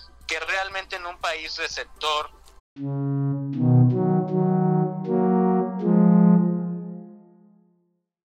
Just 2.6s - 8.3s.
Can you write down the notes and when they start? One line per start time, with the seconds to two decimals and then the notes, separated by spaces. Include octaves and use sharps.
2.78 C#3
3.55 B2 D#3
3.92 D#3 F#3
4.30 D#3 F#3
5.06 F#3 A#3
5.82 F3 G#3